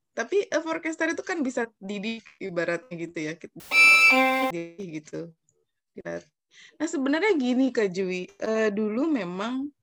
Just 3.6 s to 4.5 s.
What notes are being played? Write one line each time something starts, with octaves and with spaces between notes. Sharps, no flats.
E6 D7
C4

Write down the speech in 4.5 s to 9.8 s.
gitu. Nah sebenarnya gini Kak Jui, uh, dulu memang